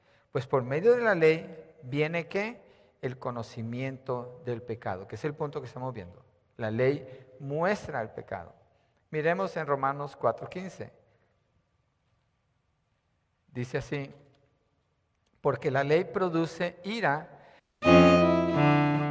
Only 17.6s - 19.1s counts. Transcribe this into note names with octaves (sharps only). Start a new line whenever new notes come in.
F2 C#4 D#5
E4
D3